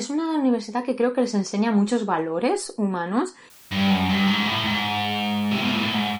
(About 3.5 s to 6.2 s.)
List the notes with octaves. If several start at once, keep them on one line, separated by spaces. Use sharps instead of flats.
G2
F#2
G2
G#2
A2
G#2
C3
B2
A#2
A2
G#2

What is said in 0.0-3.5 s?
es una universidad que creo que les enseña muchos valores humanos